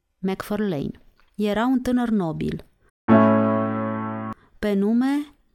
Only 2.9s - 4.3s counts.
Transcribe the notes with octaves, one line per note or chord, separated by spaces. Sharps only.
A2 A3 C#4 E4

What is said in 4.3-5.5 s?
pe nume